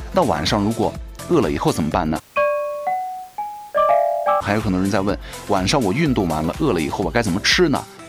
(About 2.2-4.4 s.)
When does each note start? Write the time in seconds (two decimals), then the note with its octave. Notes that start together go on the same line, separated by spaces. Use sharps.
2.36 D5 C#6 D#7
2.87 F#5
3.38 G#5
3.75 D5 D#5 D6
3.89 D5 E5 F5 G#5
4.26 D5 G5 G#5 D6 E6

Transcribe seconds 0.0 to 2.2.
那晚上如果饿了以后怎么办呢？